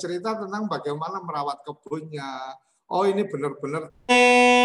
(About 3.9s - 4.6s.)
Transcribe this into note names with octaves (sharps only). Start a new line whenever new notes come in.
B3